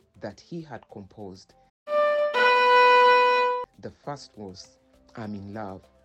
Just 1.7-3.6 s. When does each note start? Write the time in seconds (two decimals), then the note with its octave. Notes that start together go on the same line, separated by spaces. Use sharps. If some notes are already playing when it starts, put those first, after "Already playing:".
1.89 D5
2.34 B4